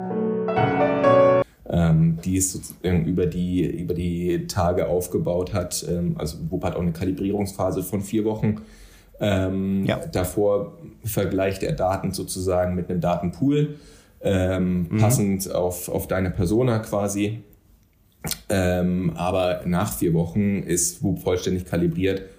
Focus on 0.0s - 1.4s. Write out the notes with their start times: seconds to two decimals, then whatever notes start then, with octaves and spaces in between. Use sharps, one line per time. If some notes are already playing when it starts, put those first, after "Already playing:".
Already playing: B2 F#3
0.10 A3
0.48 E5
0.56 C#2 F#5
0.80 D5
1.04 B2 C#5